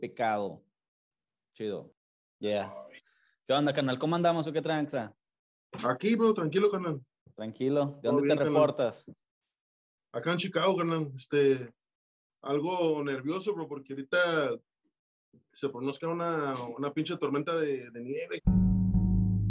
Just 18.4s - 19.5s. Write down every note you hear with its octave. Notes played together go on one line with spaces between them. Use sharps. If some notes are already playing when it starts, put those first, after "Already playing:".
G#1 F#3
G#1 F#3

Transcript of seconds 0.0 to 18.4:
Pecado. Chido. Yeah. ¿Qué onda, canal? ¿Cómo andamos o qué tranza? Aquí, bro, tranquilo, carnal. Tranquilo. ¿De dónde bien, te reportas? Carnal. Acá en Chicago, carnal. Este, algo nervioso, bro, porque ahorita se pronostica una, una pinche tormenta de, de nieve,